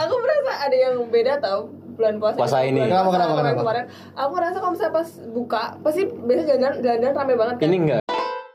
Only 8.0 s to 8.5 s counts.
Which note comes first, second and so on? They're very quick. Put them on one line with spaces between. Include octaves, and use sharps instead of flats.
B4 A4 C5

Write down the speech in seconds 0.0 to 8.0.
Aku merasa ada yang beda tau bulan puasa Puasa ini. bulan Kenapa, kenapa, kemarin, kenapa? kemarin. Aku ngerasa kalau misalnya pas buka pasti biasanya jalan jalan rame banget kan Ini enggak